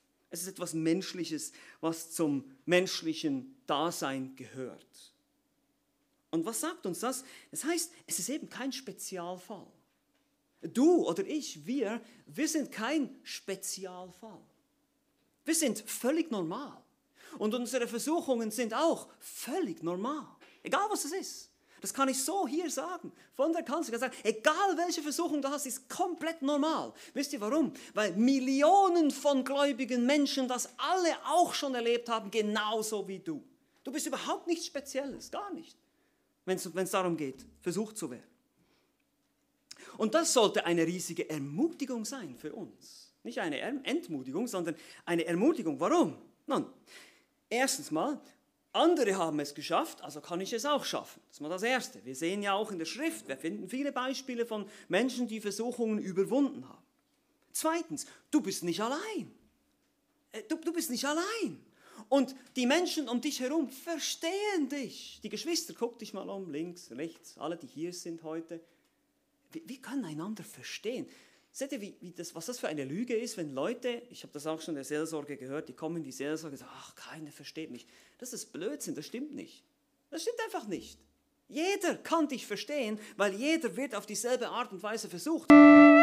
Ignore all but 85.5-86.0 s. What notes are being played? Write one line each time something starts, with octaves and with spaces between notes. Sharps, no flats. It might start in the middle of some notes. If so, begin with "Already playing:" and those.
Already playing: D4 E5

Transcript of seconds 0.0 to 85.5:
Es ist etwas Menschliches, was zum menschlichen Dasein gehört. Und was sagt uns das? Das heißt, es ist eben kein Spezialfall. Du oder ich, wir, wir sind kein Spezialfall. Wir sind völlig normal. Und unsere Versuchungen sind auch völlig normal. Egal was es ist. Das kann ich so hier sagen. Von der Kanzler sagen, egal welche Versuchung du hast, ist komplett normal. Wisst ihr warum? Weil Millionen von gläubigen Menschen das alle auch schon erlebt haben, genauso wie du. Du bist überhaupt nichts Spezielles, gar nicht, wenn es darum geht, versucht zu werden. Und das sollte eine riesige Ermutigung sein für uns. Nicht eine Entmutigung, sondern eine Ermutigung. Warum? Nun, Erstens mal, andere haben es geschafft, also kann ich es auch schaffen. Das ist mal das Erste. Wir sehen ja auch in der Schrift, wir finden viele Beispiele von Menschen, die Versuchungen überwunden haben. Zweitens, du bist nicht allein. Äh, du, du bist nicht allein. Und die Menschen um dich herum verstehen dich. Die Geschwister, guck dich mal um, links, rechts, alle, die hier sind heute. Wir, wir können einander verstehen. Seht ihr, wie, wie das, was das für eine Lüge ist, wenn Leute, ich habe das auch schon in der Seelsorge gehört, die kommen in die Seelsorge und sagen, ach, keiner versteht mich. Das ist Blödsinn, das stimmt nicht. Das stimmt einfach nicht. Jeder kann dich verstehen, weil jeder wird auf dieselbe Art und Weise versucht.